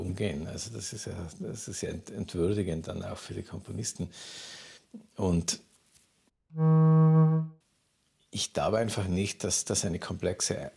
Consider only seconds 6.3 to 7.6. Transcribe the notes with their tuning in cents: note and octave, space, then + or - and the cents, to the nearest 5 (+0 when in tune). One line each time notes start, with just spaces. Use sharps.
D#3 +35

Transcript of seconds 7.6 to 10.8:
ich glaube einfach nicht, dass das eine komplexe